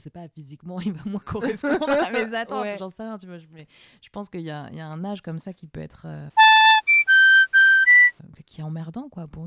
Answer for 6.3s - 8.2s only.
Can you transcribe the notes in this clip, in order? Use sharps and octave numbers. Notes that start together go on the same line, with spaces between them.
A5
D7
G6
G6
B6